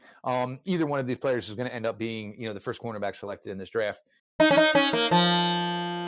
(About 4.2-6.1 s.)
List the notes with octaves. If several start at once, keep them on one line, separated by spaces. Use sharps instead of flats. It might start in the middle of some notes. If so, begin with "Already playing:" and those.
D#4
C#4
D#4
C#4
A#3
F3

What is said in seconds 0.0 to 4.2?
Um, either one of these players is going to end up being, you know, the first cornerback selected in this draft,